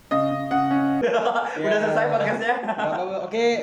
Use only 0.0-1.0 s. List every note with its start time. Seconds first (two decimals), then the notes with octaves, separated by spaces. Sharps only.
0.11 C#3 D#5
0.31 C#3
0.51 C#3 F#5
0.71 C#4